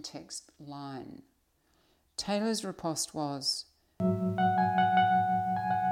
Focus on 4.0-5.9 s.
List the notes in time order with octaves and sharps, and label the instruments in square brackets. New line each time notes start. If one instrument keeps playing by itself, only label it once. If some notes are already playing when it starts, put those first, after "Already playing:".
Already playing: [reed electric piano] G#2 F#3 E5
F#5
G#5
F#5
F#5
G#5
F#5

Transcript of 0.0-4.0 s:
text line. Taylor's riposte was